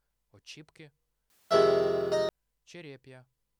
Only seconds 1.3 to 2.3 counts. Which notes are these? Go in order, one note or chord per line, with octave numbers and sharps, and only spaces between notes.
F2 C3 D#3 G#3 E4 E5
D#4 D#5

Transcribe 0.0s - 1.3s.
Очипки,